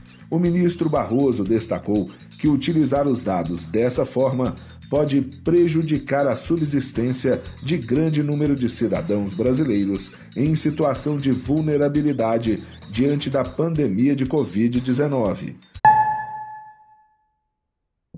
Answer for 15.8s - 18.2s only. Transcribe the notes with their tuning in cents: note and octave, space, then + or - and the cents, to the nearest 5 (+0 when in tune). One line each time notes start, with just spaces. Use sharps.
A5 -40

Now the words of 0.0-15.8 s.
O ministro Barroso destacou que utilizar os dados dessa forma pode prejudicar a subsistência de grande número de cidadãos brasileiros em situação de vulnerabilidade diante da pandemia de Covid-19.